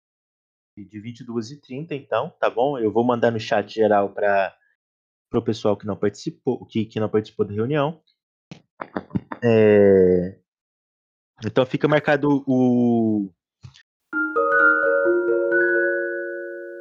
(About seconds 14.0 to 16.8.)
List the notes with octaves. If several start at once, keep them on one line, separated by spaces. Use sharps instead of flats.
D#4 F6
A#4 C#5 D#6
F#6
D#4 F6
A#4 C#5
F4
A#4 C#5
F4 F#6
G#6
F#6
A#4 C#5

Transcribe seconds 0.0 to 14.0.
de 22h30, então, tá bom? Eu vou mandar no chat geral para o pessoal que não participou, que, que não participou da reunião. É, Então fica marcado o,